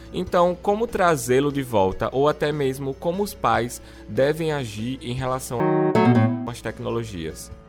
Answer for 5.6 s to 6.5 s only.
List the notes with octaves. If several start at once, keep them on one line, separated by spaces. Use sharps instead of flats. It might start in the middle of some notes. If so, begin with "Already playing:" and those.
Already playing: D#3 F#3
F#3 A3
B2
A2